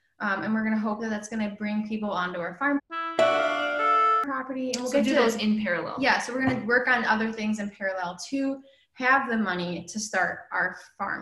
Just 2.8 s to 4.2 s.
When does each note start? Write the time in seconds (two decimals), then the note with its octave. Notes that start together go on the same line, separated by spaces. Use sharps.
2.91 E4
3.19 D4 F#4 E5
3.39 F5
3.79 A4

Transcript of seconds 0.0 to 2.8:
Um, and we're going to hope that that's going to bring people onto our farm